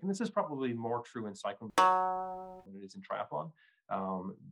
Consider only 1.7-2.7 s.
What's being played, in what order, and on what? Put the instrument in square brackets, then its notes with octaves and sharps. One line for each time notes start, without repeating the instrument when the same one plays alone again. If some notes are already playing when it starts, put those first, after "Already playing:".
[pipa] F#3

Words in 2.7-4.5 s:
than it is in triathlon, um,